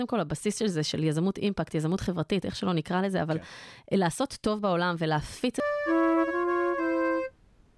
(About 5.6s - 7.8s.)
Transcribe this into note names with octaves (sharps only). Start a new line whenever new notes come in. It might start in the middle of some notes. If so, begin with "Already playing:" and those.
Already playing: D5
E4 C#5
C#5
E4
F4
C#5
E4 C5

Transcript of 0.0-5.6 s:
כל הבסיס של זה, של יזמות אימפקט, יזמות חברתית, איך שלא נקרא לזה, אבל כן. לעשות טוב בעולם ולהפיץ